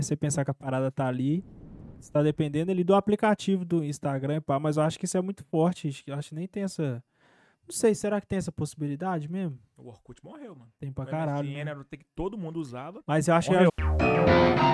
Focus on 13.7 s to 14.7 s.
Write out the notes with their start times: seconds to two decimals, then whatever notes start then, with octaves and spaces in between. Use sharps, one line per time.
13.78 D#2
13.99 B1 D3 D5 D#6 D#7
14.15 E3 C5
14.27 B1 F2 E3 B3 F4
14.56 C#2 C4 E5 A#5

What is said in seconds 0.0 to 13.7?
Você pensar que a parada tá ali. Você tá dependendo ali do aplicativo do Instagram e pá, mas eu acho que isso é muito forte. acho que- Eu acho que nem tem essa. Não sei, será que tem essa possibilidade mesmo? O Orkut morreu, mano. Tem pra O caralho. MSN né? era o que todo mundo usava. Mas eu acho que Morreu.